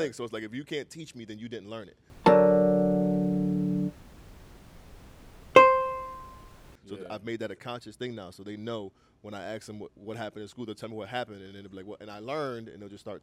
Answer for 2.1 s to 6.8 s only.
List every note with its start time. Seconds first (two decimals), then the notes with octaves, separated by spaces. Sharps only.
2.26 D3 F#3 A#4 A5
5.56 C5